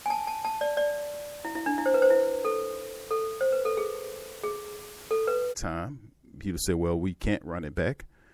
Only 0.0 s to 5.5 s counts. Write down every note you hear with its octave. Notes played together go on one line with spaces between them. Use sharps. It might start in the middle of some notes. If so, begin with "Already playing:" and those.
G#5
A5
A5
A5
D5
D5
E4
E4
D4
E4
C5
B4
C5
E4
A4
A4
C5
B4
A4
G#4
G#4
A4
B4